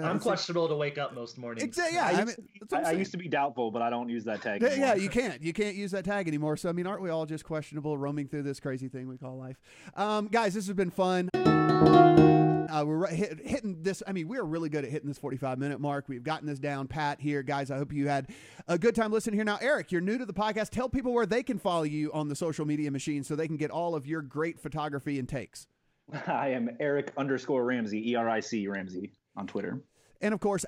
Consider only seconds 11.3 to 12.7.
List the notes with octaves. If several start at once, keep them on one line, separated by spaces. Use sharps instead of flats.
F#4
D#3 A4
F#4
D#3 F#4
F4
D#3 F#4